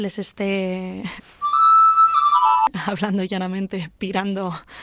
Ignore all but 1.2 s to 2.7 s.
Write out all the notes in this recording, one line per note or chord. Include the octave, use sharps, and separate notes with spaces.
D6
E6
E6
D6
D6
B5
A5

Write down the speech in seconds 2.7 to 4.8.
hablando llanamente pirando